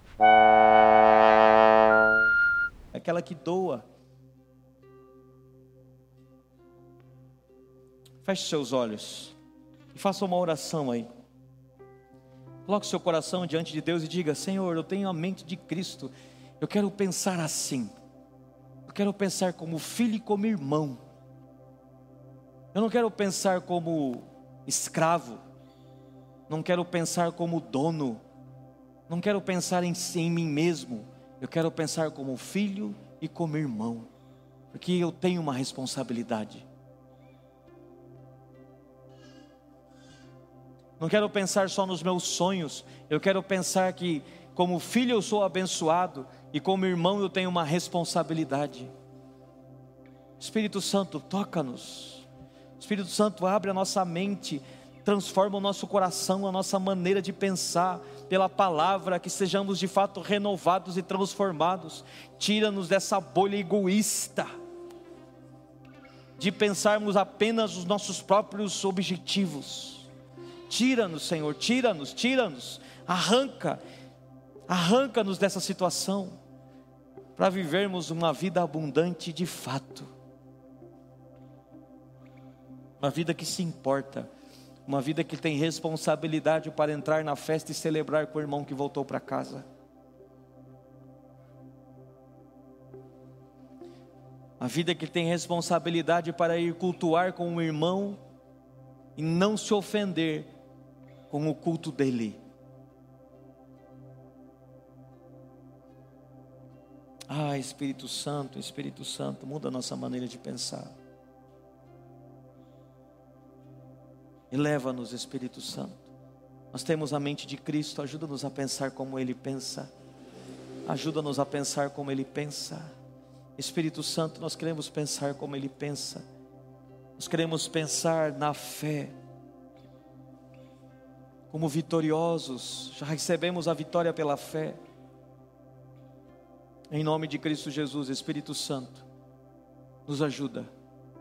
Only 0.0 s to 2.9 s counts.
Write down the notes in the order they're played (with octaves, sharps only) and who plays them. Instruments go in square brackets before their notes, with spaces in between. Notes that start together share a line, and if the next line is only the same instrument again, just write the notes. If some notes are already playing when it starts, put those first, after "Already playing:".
[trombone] A2 [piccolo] F#5
[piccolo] F6